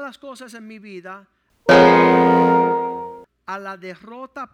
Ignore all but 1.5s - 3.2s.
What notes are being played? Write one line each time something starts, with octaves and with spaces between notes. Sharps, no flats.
F2 F3 G#3 B3 A#4 C#5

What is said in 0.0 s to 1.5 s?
las cosas en mi vida